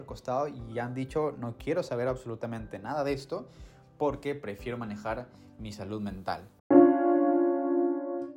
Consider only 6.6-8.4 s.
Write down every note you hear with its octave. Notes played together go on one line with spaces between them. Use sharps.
C#4 D4 F4